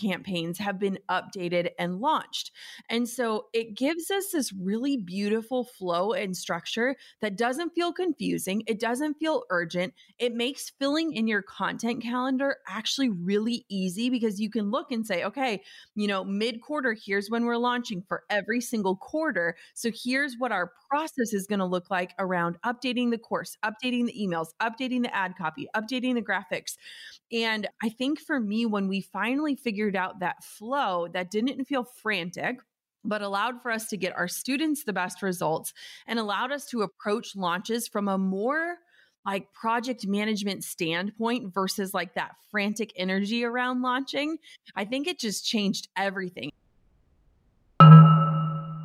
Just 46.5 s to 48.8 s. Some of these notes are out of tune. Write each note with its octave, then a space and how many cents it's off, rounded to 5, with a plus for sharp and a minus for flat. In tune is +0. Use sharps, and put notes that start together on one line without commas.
D#3 +30